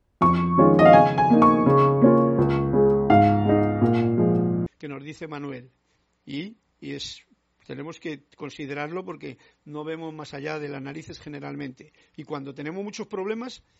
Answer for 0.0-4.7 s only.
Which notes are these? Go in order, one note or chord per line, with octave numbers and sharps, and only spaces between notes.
F2 C#6
D#3 G#3 C#4 F4
D#5
F5
C#3 G#5
G#5
A#3 D#4
C#6
C#3
A#3 C#4 F4
C#2
C#3 G#3
G#2 F5
G#3 D#4
A#2
F3 G#3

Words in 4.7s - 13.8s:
que nos dice Manuel y, y es, tenemos que considerarlo porque no vemos más allá de las narices generalmente. Y cuando tenemos muchos problemas,